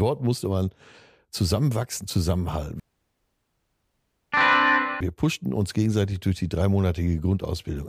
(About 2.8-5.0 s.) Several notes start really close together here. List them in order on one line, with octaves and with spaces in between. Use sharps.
D4 C4 B4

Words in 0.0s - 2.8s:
Dort musste man zusammenwachsen, zusammenhalten.